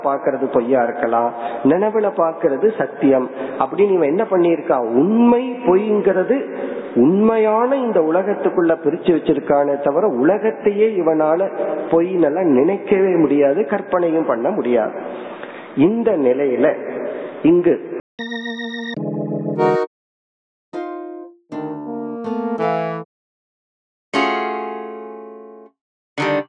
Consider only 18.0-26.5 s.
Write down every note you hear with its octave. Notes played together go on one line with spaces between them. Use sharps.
A#3 A#6
D3 E3 G#3
D#4 F#4 A#4
D#4 F4 C5
D2 D#3 D4
A#3
A3 B3
E3 A4 F5
A3 C#4 F4 F#4 G#4
D3 D#3 G3